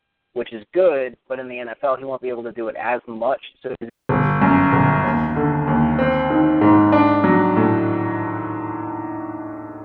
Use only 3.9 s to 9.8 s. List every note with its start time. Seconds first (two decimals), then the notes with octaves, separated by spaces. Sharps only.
4.09 G1
4.42 F#2
4.73 G1
5.04 D#2
5.36 D3
5.67 D#2
5.99 C4
6.30 D#3
6.61 G#2
6.92 D4
7.24 F#3
7.56 A2